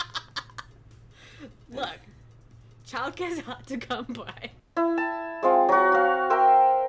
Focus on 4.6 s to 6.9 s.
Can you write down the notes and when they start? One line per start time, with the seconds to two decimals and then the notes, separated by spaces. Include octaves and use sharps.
4.76 E4
4.98 A5
5.43 G#3 C4 F4
5.69 F#3 F#4
5.92 F#4 F5
6.30 A#4 E5 G5 C6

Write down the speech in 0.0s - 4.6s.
Look, childcare's hard to come by.